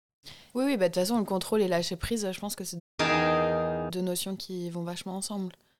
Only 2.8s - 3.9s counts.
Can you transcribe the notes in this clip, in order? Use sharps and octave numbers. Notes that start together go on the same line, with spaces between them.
E2 D#4 G#4 A#4 G5 A5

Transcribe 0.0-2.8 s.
Oui, oui, bah, de toute façon, le contrôle et lâcher prise, je pense que c'est